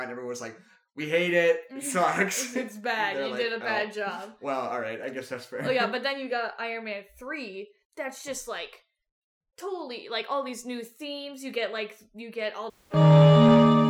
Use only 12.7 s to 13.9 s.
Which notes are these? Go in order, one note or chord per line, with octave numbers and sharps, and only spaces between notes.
D#3 D#4 G#4 D5
A#3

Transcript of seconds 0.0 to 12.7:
out, and everyone was like, "We hate it. It sucks." It's, it's bad. You like, did a bad "Oh, job. Well, all right. I guess that's fair. Oh yeah, but then you got Iron Man 3, that's just like totally like all these new themes. You get like you get all